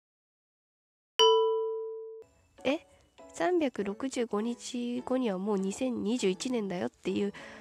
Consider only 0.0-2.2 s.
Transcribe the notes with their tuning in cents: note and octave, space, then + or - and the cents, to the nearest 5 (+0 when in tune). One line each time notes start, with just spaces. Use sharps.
A4 +20 B5 +0